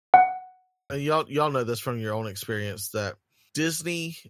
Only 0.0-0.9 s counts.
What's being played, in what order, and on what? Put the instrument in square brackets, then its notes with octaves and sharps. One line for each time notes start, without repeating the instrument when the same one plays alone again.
[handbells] F#5